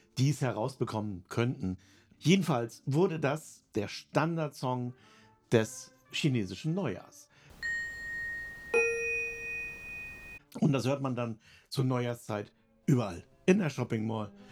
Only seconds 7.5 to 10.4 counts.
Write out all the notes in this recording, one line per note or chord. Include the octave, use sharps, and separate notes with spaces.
A#6
A#4 D#7